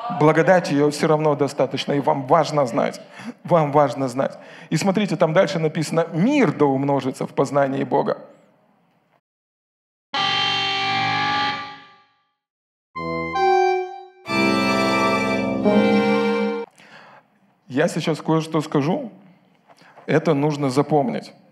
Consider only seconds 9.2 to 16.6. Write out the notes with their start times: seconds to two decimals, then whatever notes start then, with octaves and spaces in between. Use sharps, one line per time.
10.14 C#4 G4
12.96 E2 E3 C6
13.35 F#4 G5
14.28 C2 A2 E4 G4 A5 A#5 D6
15.65 G#3 D4 A#4 C5 G5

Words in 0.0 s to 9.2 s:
Благодати ее все равно достаточно, и вам важно знать. Вам важно знать. И смотрите, там дальше написано, мир да умножится в познании Бога.